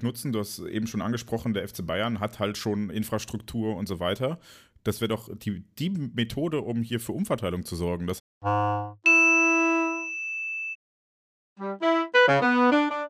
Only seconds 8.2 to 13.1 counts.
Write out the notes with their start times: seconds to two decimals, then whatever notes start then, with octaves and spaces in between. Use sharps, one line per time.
8.44 G#2
9.06 E4 E7
11.60 G3
11.82 E4
12.14 B4
12.28 C#3
12.42 B3
12.72 D4
12.90 D4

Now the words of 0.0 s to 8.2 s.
nutzen. Du hast eben schon angesprochen, der FC Bayern hat halt schon Infrastruktur und so weiter. Das wäre doch die, die Methode, um hier für Umverteilung zu sorgen. Das